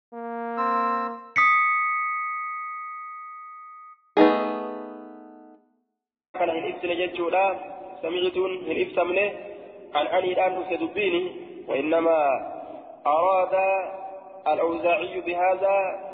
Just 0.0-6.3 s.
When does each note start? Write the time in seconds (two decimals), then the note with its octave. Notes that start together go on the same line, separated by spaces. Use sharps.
0.14 A#3
0.57 C4 E6
1.36 D#6 B6 C#7
4.17 A3 B3 D#4 G#4